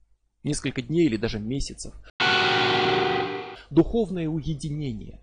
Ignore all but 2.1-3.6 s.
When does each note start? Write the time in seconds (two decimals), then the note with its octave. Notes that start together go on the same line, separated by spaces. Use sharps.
2.21 F#4 G4 A#4 F#5 A5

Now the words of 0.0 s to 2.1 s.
Несколько дней или даже месяцев.